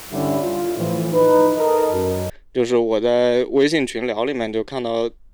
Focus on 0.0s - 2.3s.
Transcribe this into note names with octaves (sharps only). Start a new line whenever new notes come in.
G2 D3 G3 C#4 E4
F4
A2 E3 F3
D#4 B4
A4 A#4 D#5
F#2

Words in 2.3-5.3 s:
就是我在微信群聊里面就看到。